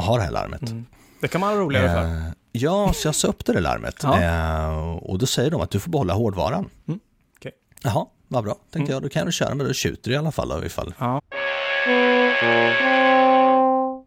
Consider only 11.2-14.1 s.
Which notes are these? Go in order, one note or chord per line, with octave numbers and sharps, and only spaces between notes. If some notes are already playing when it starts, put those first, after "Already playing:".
D#2 C3 C#5
B3
A#2
C4